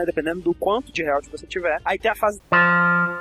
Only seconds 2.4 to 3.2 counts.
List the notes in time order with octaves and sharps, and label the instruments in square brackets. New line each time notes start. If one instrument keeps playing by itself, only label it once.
[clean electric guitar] F3